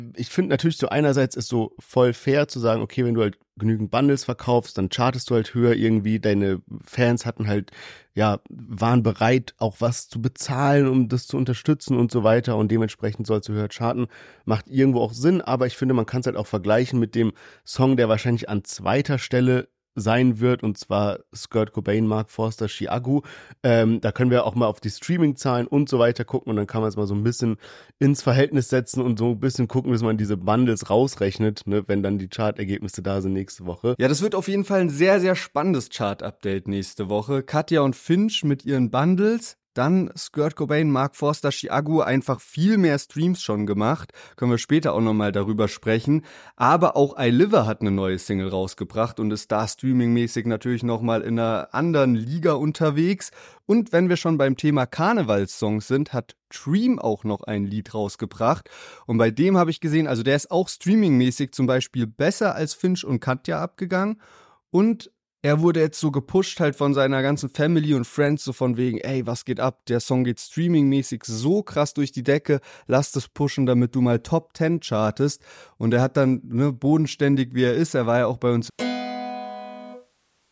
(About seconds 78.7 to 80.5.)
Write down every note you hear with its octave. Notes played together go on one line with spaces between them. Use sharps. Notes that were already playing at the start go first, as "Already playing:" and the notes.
G#3 B3 F5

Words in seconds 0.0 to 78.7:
ich finde natürlich so einerseits ist so voll fair zu sagen, okay, wenn du halt genügend Bundles verkaufst, dann chartest du halt höher irgendwie. Deine Fans hatten halt, ja, waren bereit, auch was zu bezahlen, um das zu unterstützen und so weiter. Und dementsprechend sollst du höher charten. Macht irgendwo auch Sinn, aber ich finde, man kann es halt auch vergleichen mit dem Song, der wahrscheinlich an zweiter Stelle sein wird, und zwar Skirt Cobain, Mark Forster, Chiagu. Ähm, da können wir auch mal auf die Streaming-Zahlen und so weiter gucken und dann kann man es mal so ein bisschen ins Verhältnis setzen und so ein bisschen gucken, bis man diese Bundles rausrechnet, ne, wenn dann die Chart-Ergebnisse da sind nächste Woche. Ja, das wird auf jeden Fall ein sehr, sehr spannendes Chart-Update nächste Woche. Katja und Finch mit ihren Bundles. Dann Skirt Cobain, Mark Forster, Chiago einfach viel mehr Streams schon gemacht. Können wir später auch nochmal darüber sprechen. Aber auch I Liver hat eine neue Single rausgebracht und ist da streamingmäßig natürlich nochmal in einer anderen Liga unterwegs. Und wenn wir schon beim Thema Karnevalssongs sind, hat Dream auch noch ein Lied rausgebracht. Und bei dem habe ich gesehen, also der ist auch streamingmäßig zum Beispiel besser als Finch und Katja abgegangen. Und er wurde jetzt so gepusht halt von seiner ganzen Family und Friends, so von wegen, ey, was geht ab? Der Song geht streamingmäßig so krass durch die Decke, lass das pushen, damit du mal Top 10 chartest. Und er hat dann, ne, bodenständig wie er ist, er war ja auch bei uns